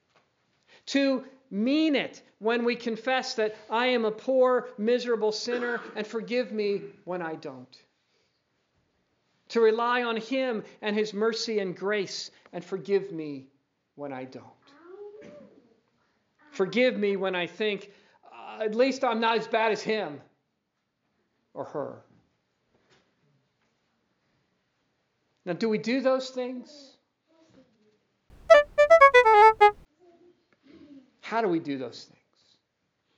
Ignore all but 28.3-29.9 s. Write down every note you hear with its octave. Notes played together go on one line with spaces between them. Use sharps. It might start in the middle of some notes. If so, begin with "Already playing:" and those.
E5
D5
D5
E5
C#5
B4
A4
G#4
A4
G#4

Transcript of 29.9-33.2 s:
How do we do those things?